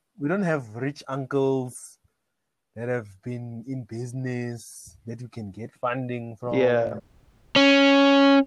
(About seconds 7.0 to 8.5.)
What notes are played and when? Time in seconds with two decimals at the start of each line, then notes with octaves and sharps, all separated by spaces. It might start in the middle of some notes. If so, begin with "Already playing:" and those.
7.56 C#4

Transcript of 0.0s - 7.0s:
we don't have rich uncles that have been in business that you can get funding from. Yeah.